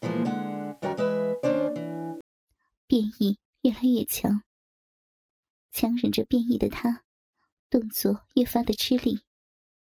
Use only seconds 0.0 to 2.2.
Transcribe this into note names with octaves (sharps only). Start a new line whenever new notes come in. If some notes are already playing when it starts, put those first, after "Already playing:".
A#2 E3 F3 G#3 A#3
D3 G#3 F#5
F#2 D#3 G3 F#4 A#4 G5
E3 G#3 B4 E5
D#2 A#2 C#4 D4 C5 D5
E3